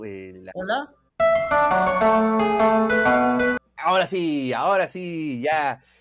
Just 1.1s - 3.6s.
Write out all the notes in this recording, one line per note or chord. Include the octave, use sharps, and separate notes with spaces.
E5
C6
D4
F#3
C#5
A3
G#4
A3
B4
B2
B4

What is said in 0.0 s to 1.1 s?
Eh, Hola.